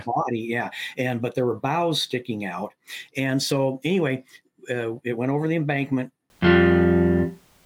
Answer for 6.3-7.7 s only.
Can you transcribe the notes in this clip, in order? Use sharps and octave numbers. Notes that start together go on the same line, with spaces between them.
F2 F3 G3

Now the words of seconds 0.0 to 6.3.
body, yeah. And but there were boughs sticking out, and so anyway, uh, it went over the embankment.